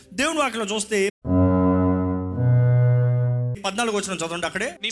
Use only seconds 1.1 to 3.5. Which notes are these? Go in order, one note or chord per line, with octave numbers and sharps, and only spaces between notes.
F#2
B2